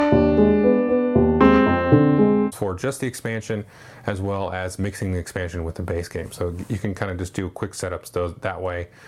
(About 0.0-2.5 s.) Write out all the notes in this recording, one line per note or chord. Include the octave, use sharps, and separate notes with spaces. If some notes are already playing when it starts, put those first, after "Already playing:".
Already playing: D4
D#2
G#3
B3
B3
D#2
G#3 C4
F2
D3
G#3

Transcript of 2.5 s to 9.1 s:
for just the expansion as well as mixing the expansion with the base game. So you can kind of just do quick setups those that way,